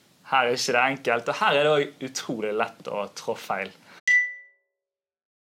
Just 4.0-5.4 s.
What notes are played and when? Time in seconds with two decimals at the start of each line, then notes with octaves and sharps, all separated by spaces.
4.08 B6